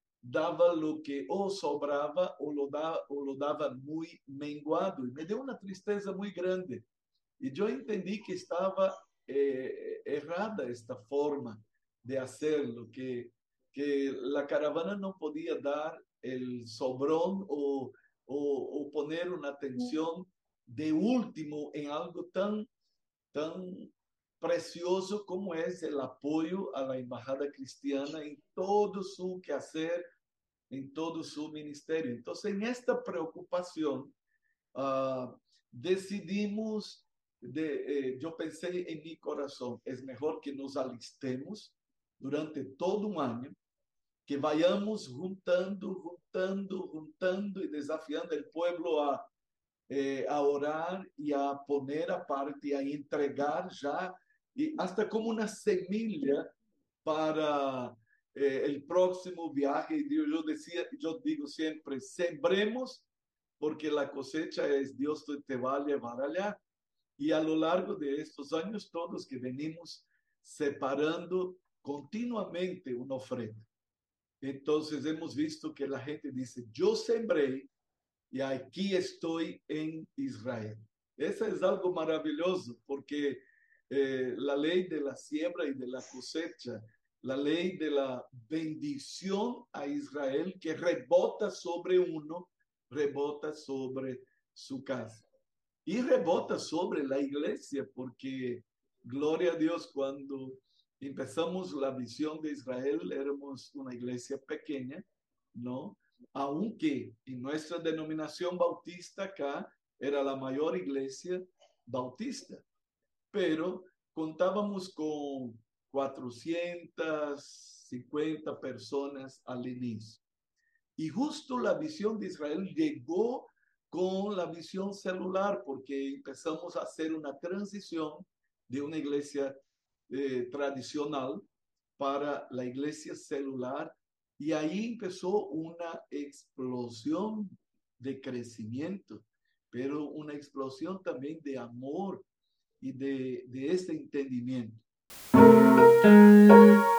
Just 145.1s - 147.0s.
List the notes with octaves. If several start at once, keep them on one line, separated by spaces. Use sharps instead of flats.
C3 A3 A#4
A#4
G#3
A#4 C#5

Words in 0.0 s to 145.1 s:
daba lo que o sobraba o lo, da, o lo daba muy menguado. Y me dio una tristeza muy grande. Y yo entendí que estaba eh, errada esta forma de hacerlo, que, que la caravana no podía dar el sobrón o, o, o poner una atención de último en algo tan, tan precioso como es el apoyo a la Embajada Cristiana en todo su quehacer, en todo su ministerio. Entonces, en esta preocupación, uh, decidimos, de, eh, yo pensé en mi corazón, es mejor que nos alistemos durante todo un año, que vayamos juntando, juntando, juntando y desafiando el pueblo a, eh, a orar a poner aparte, a entregar ya y hasta como una semilla para eh, el próximo viaje. Yo, decía, yo digo siempre, sembremos porque la cosecha es Dios te va a llevar allá. Y a lo largo de estos años todos que venimos separando continuamente una ofrenda. Entonces hemos visto que la gente dice, yo sembré y aquí estoy en Israel. Eso es algo maravilloso porque eh, la ley de la siembra y de la cosecha, la ley de la bendición a Israel que rebota sobre uno, rebota sobre su casa. Y rebota sobre la iglesia, porque gloria a Dios, cuando empezamos la visión de Israel, éramos una iglesia pequeña, ¿no? Aunque en nuestra denominación bautista acá era la mayor iglesia bautista pero contábamos con 450 personas al inicio. Y justo la visión de Israel llegó con la visión celular, porque empezamos a hacer una transición de una iglesia eh, tradicional para la iglesia celular y ahí empezó una explosión de crecimiento, pero una explosión también de amor y de, de este entendimiento.